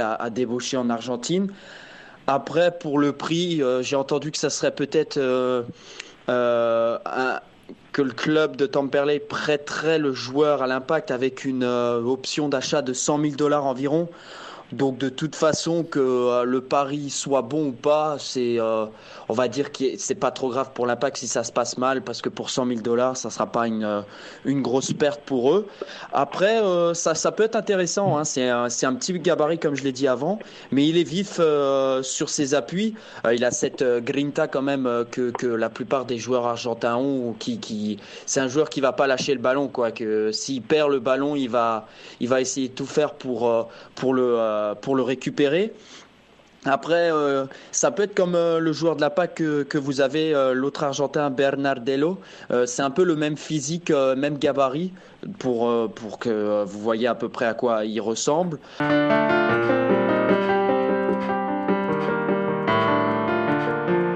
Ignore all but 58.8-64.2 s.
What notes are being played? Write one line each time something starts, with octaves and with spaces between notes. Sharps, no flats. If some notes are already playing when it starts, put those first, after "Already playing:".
Already playing: D3
D4
A3
F4
A#2
C4
G3
D#4
G3
G4
C4
G3
G3
G4
D4
G3
D#3
A#3
G3
D#3
A2
D4
A3
F4
D3
A#3
F3